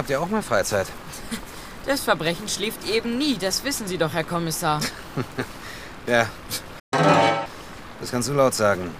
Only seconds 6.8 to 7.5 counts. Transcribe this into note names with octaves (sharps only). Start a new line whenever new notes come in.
C3
E2
G2
F2
A2